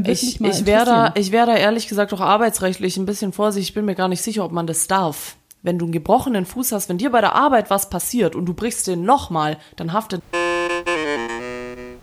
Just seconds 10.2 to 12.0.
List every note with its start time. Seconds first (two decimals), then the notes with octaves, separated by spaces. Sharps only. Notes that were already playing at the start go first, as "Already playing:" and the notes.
10.33 F3
10.69 F3
10.87 F3
10.96 D#3
11.05 D3
11.17 A#2
11.28 A#2
11.40 B2
11.76 B2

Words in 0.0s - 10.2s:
ich ich wäre da, ich wäre da ehrlich gesagt auch arbeitsrechtlich ein bisschen vorsichtig. Ich bin mir gar nicht sicher, ob man das darf wenn du einen gebrochenen Fuß hast, wenn dir bei der Arbeit was passiert und du brichst den nochmal, dann haftet